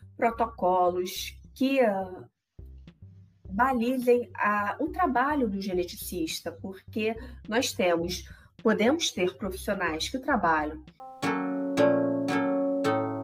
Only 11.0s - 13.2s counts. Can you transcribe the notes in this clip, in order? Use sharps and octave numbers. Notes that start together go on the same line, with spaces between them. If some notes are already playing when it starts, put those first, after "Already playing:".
Already playing: C4
F#3 A#3 C#4 F#4 A4
A#2 F3 A3 C#4
F#3 A#3 C#4 A4
A2 A3 D#4 A4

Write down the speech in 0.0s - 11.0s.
protocolos que balizem a, o trabalho do geneticista, porque nós temos, podemos ter profissionais que trabalham